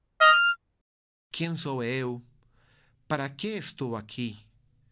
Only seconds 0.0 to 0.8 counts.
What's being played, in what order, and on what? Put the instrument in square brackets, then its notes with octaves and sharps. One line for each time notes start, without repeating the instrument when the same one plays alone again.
[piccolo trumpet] D#5 [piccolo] F6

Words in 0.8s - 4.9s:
Quem sou eu? Para que estou aqui?